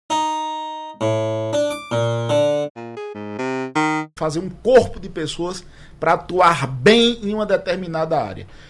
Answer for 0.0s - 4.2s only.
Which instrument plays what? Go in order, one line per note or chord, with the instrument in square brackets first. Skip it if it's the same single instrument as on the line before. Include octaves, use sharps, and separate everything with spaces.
[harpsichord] D#4
A2
D4
D6
A#2
D3
[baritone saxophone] A#2
G#4
G#2
C3
D#3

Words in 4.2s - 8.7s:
Fazer um corpo de pessoas para atuar bem em uma determinada área.